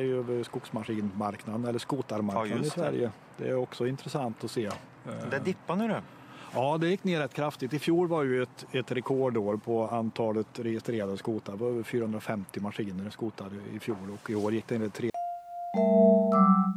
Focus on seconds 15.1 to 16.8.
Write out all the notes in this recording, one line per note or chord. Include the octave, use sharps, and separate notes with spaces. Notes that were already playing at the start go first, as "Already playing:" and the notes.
F5
G3 A3 A#4 E5
F#3 G3 D6 E6